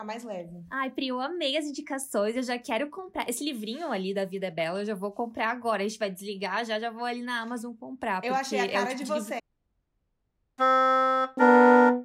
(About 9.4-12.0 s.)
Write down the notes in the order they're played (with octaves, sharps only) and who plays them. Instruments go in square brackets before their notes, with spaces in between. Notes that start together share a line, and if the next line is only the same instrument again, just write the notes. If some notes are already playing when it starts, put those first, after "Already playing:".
[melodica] C4
[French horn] B3 [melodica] D4 A#4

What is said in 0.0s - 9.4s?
mais leve. Ai, Pri, eu amei as indicações. Eu já quero comprar. Esse livrinho ali da Vida é Bela, eu já vou comprar agora. A gente vai desligar, já já vou ali na Amazon comprar. Eu achei a cara é o tipo de vocês.